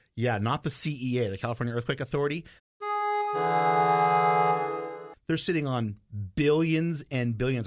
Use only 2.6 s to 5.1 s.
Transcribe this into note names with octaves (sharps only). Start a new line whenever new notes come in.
G#4
D3 E3 G#4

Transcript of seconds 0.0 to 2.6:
Yeah, not the CEA, the California Earthquake Authority.